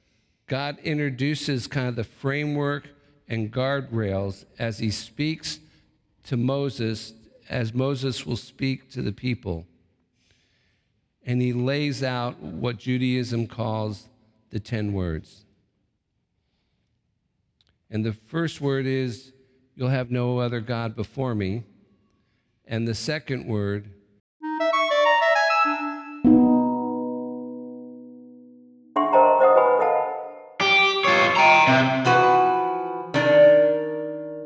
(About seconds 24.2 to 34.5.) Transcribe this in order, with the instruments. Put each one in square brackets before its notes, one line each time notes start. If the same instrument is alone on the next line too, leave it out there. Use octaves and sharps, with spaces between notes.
[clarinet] D#4
E5
C#6
D5
A#5
E5
G#5
E6
D4
[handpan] B3 D#4
[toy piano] D4 G#4 E5 F#5 C6 C#6
A#4 C5 D#5 G5 A5 A#5
C5 D#5 F#5 D#6
G4 B4 G#5 B5
A4 A#4 D#5 F5 F#5 A5
[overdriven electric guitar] G4
F4 C#5
G5 A#5
C3
[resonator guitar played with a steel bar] E3 F3 F#4 B4
D#3 D4 A#4